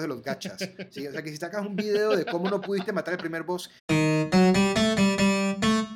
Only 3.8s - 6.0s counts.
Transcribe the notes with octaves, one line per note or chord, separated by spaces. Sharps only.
D#3
F#3
G3
A3
G3
G3
A3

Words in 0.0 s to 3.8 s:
de los gachas. ¿sí? O sea, que si sacas un video de cómo no pudiste matar el primer boss,